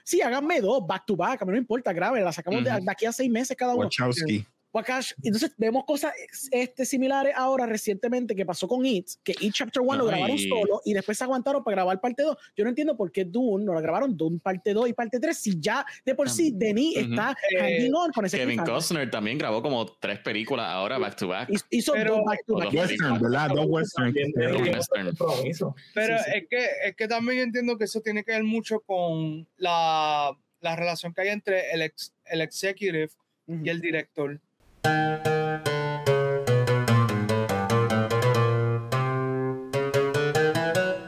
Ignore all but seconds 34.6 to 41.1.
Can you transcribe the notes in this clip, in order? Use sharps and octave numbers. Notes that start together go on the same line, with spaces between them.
D#3
D#3
D3
C#3
B2
B2
A#2
G#2
A2
G2
A#2
A2
A#2
B2
A#2
C3
C#3
C#3
D3
D#3
E3
F#3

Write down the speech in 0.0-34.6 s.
sí, háganme dos back to back, a mí no me importa, grabe, la sacamos de, aquí a seis meses cada uno. Wachowski. Wakash. Entonces vemos cosas este, similares ahora recientemente que pasó con It, que It Chapter 1 lo grabaron solo y después se aguantaron para grabar parte 2. Yo no entiendo por qué Dune no la grabaron Dune parte 2 y parte 3 si ya de por sí Denis Ujú. está Eh, hanging on con ese Kevin. Costner también grabó como tres películas ahora back to back. Hizo- dos back to back. dos Western, ¿verdad? Dos western. Western. Pero Sí, sí. Es, que, es que también entiendo que eso tiene que ver mucho con la, la relación que hay entre el, ex, el executive Ujú, y el director.